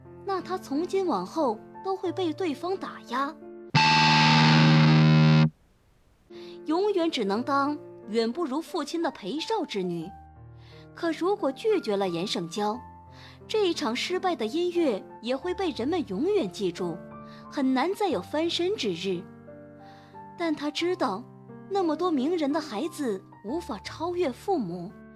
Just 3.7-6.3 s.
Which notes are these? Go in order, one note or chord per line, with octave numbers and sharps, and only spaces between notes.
D#2 A5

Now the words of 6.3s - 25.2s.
永远只能当远不如父亲的裴少之女。可如果拒绝了严胜娇，这一场失败的音乐也会被人们永远记住，很难再有翻身之日。但他知道，那么多名人的孩子无法超越父母，